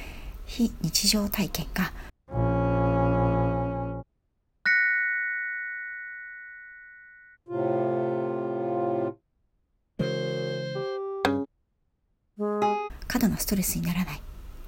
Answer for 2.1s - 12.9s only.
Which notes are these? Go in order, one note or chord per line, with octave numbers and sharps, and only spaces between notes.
A#1 C#4
F#6 A#6 B6 C#7
A2 C3 F4
F#2 C#3 E3 G#3 C5
G4
G2 C#3
G#3
G#4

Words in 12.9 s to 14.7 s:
過度なストレスにならない。